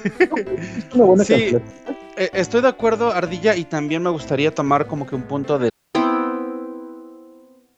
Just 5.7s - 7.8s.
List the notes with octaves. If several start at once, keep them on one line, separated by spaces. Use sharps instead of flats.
B3 C4 E4 G5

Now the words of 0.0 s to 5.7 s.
Una buena Sí. Eh, Estoy de acuerdo, Ardilla, y también me gustaría tomar como que un punto de